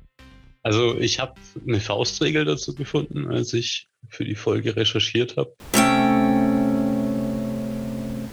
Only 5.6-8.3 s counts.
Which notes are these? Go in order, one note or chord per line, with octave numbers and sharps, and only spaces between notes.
C3 A3 C#4 G5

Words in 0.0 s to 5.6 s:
Also ich habe eine Faustregel dazu gefunden, als ich für die Folge recherchiert habe.